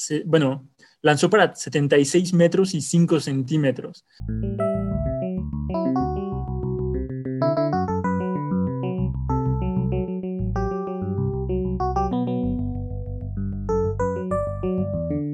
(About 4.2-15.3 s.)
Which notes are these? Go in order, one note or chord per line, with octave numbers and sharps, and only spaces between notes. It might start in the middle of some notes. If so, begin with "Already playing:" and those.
Already playing: A1
A2
G3
G3 E5
A1
D2
C3
F#3
D2
D2
F#3 E4
C3
D2 F#4
G3
C2
C2
C2
C2
C3
C3
C3
D3 E4
D3 E4
F#2 F#4
F#2 A4
F#2 B4
F#3
D3
F#2
C3
F#3
C2
C2
C3 A4
C2
F#3
C2
F#3
F#3
F#3
A1
F#3 G4
F#3
F#3
G2
C2
C2
F#3
C2
C2 F#4
F#3 G4
B2 B3
F#3 B3
G1
G1
G1
G1
G1
G1
G2
G1
F#2 A4
G1
F#2 B4
F#3
G1 D5
G1
F#3
G1
E2
D3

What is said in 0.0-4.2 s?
bueno, lanzó para 76 metros y 5 centímetros.